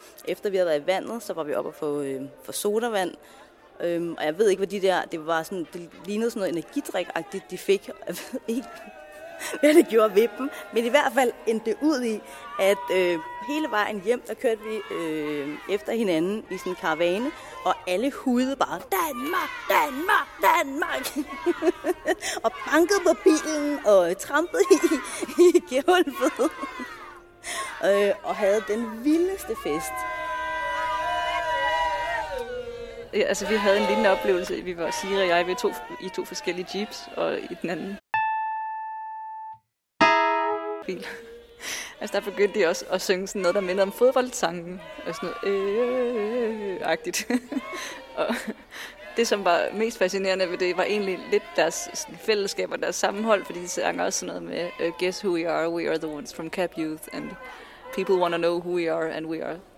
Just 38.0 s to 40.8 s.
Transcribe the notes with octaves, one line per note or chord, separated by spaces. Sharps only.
A5
E4 G#4 A#5